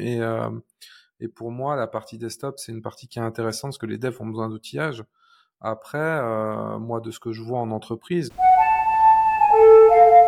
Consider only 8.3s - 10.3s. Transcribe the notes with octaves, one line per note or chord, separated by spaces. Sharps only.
F#5
A5
A5
A5
G#5
A4
F5
F5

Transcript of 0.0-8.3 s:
Et, et pour moi, la partie desktop, c'est une partie qui est intéressante parce que les devs ont besoin d'outillage. Après, moi, de ce que je vois en entreprise,